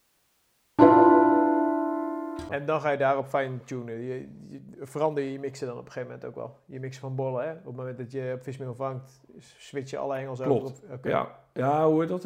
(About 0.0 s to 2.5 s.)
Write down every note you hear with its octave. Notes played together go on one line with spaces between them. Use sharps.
D4 E4 F4 B4 E5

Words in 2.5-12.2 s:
En dan ga je daarop fine-tunen. Je, je- verander je je mixen dan op een gegeven moment ook wel. Je mixen van bollen, hè? Op het moment dat je op vismeel vangt, switch je alle hengels Klopt. over. Op, oké. Ja, ja, hoe heet dat?